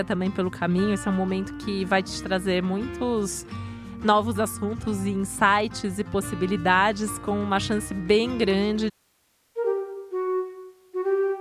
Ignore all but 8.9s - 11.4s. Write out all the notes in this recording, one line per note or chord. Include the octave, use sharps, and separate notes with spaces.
A#4
G4
F#4
F#4
G4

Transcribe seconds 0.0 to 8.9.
também pelo caminho. Esse é um momento que vai te trazer muitos novos assuntos e insights e possibilidades com uma chance bem grande